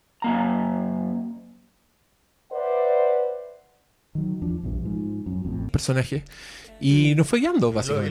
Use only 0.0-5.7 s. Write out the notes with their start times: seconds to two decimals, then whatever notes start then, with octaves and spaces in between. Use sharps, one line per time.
0.22 F#2 A#3 A#5
2.52 B4 C5 D5 E5 F#5
4.15 D#3 F#3
4.42 E2 F3 D4
4.63 A#1 E2 G2
4.84 G#2 F3
5.26 F#2
5.45 A1 F2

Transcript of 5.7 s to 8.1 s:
personajes. Y nos fue guiando, Lo, básicamente.